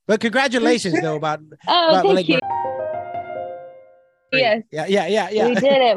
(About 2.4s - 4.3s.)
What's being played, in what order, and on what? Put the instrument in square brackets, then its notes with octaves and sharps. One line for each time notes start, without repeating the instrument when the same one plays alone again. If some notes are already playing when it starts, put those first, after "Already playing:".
[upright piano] G5
A#5
C5
D#5
F5
F5
D#5
C5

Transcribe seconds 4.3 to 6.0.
Yes. Yeah, yeah, yeah, yeah. We did it.